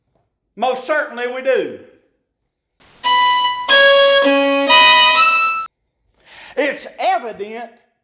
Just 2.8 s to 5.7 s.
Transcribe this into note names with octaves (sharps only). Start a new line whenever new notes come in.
B5
C#5 G#6
C#4
D#5 B5
E6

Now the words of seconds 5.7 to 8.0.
It's evident